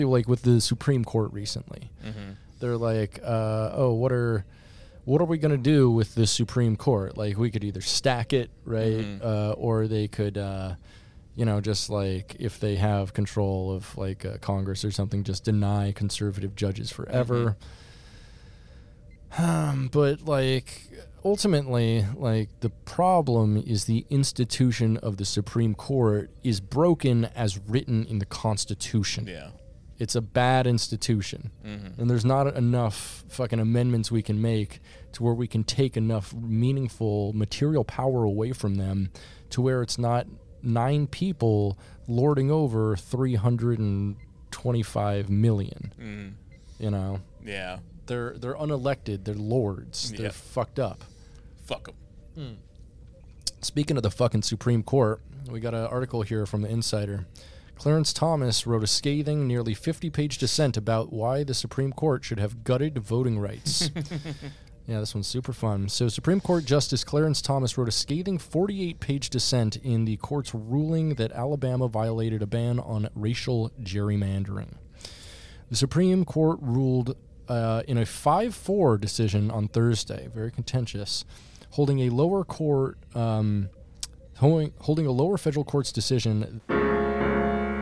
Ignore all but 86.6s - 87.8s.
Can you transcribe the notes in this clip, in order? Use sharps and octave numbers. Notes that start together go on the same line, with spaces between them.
C#2 C#3 F3 A3
C#2 C#3 F3 A3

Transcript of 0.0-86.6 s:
like with the supreme court recently. They're like uh, oh what are what are we going to do with the supreme court? Like we could either stack it right? Uh, or they could uh, you know just like if they have control of like uh, congress or something just deny conservative judges forever. Um, Um, but like ultimately like the problem is the institution of the supreme court is broken as written in the constitution. Yeah. It's a bad institution. Mm-hmm. And there's not enough fucking amendments we can make to where we can take enough meaningful material power away from them to where it's not nine people lording over 325 million. Mm-hmm. You know? Yeah they're they're unelected they're lords they're fucked up fuck them hmm. Speaking of the fucking Supreme Court, we got an article here from the Insider. Clarence Thomas wrote a scathing, nearly 50 page dissent about why the Supreme Court should have gutted voting rights. yeah, this one's super fun. So, Supreme Court Justice Clarence Thomas wrote a scathing 48 page dissent in the court's ruling that Alabama violated a ban on racial gerrymandering. The Supreme Court ruled uh, in a 5 4 decision on Thursday, very contentious, holding a lower court. Um, holding, a lower federal court's decision